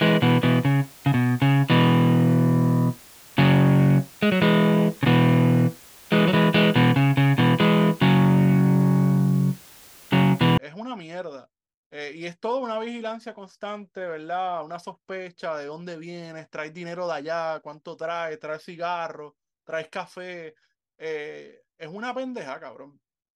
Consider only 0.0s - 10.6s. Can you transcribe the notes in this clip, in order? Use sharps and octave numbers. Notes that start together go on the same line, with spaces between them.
E3 G#3
B2 E3
B2 E3
C#3
C#3
B2
C#3
B2 E3
C#3 F#3
G#3
F#3
E3 G#3
C#3
B2 E3
E3 G#3
F#3
E3 G#3
E3 G#3
B2 E3
C#3
C#3
B2 E3
E3 G#3
C#3 F#3
C#3 F#3
B2 E3